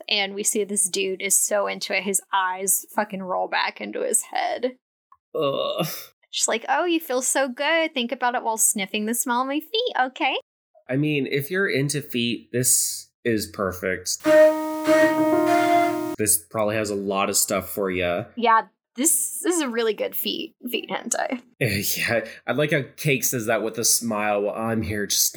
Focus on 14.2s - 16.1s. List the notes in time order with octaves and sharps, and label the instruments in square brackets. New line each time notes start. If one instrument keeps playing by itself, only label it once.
[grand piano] D#4 [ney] D#5
[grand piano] D#4 [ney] D#5
[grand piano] D#4
D#4
F4
[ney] F5